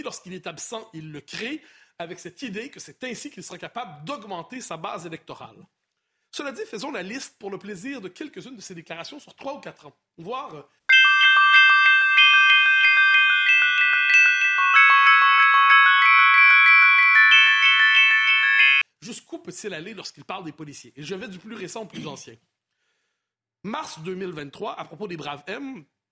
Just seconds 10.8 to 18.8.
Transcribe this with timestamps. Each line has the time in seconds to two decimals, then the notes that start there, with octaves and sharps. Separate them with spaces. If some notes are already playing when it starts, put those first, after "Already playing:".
10.89 G6 C7 E7 G7
11.05 D6
11.21 G6 C7 E7 G7
11.37 D6
11.53 G6 C7 E7 G7
11.70 D6
11.86 G6 C7 E7 G7
12.02 G6
12.17 C7 D#7 G7
12.34 G6
12.50 C7 D#7 G7
12.66 G6
12.81 C7 D#7 G7
12.97 G6
13.14 C7 D#7 G7
13.30 F#6
13.46 B6 E7
13.62 F#6
13.78 B6 E7
13.93 F#6
14.10 B6 E7
14.26 F#6
14.41 B6 E7
14.58 C#6
14.74 E6 G#6 C#7
14.90 C#6
15.06 E6 G#6 C#7
15.22 C#6
15.38 E6 G#6 C#7
15.54 C#6
15.70 E6 G#6 C#7
15.86 F#6
16.02 B6 D7
16.19 F#6
16.34 B6 D7
16.50 F#6
16.66 B6 D7
16.82 F#6
16.98 B6 D7
17.15 A6
17.31 C#7 E7 G7
17.47 A6
17.62 C#7 E7 G7
17.80 A6
17.95 C#7 E7 G7
18.11 A6
18.27 C#7 E7 G7
18.43 G#6
18.59 C7 D#7 F#7